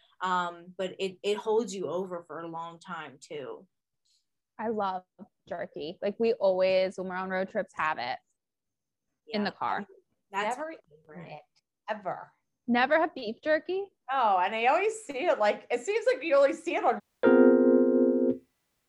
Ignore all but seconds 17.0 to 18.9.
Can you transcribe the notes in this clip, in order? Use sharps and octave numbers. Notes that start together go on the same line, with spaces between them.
B3 C4 F4 G#4 A#4 C5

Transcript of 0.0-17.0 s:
Um, but it, it holds you over for a long time too. I love jerky. Like we always, when we're on road trips, have it yeah. in the car. That's Never eaten it ever. Never have beef jerky. Oh, and I always see it like it seems like you only see it on